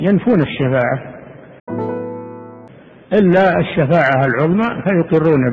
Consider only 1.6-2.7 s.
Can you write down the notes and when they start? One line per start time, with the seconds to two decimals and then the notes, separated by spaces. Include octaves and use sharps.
1.67 A2 F#3 B3 B4
1.78 A4
1.89 B4